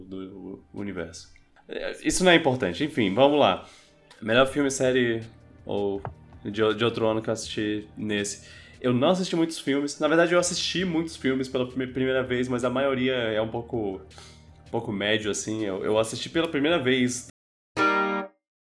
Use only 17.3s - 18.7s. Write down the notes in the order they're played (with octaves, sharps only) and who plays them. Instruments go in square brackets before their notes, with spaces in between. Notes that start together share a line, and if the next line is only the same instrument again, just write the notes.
[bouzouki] G3 A#3 D#4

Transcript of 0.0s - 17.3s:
do universo. É, isso não é importante. Enfim, vamos lá. Melhor filme, série ou de, de outro ano que eu assisti nesse. Eu não assisti muitos filmes. Na verdade, eu assisti muitos filmes pela primeira vez, mas a maioria é um pouco, um pouco médio, assim. Eu, eu assisti pela primeira vez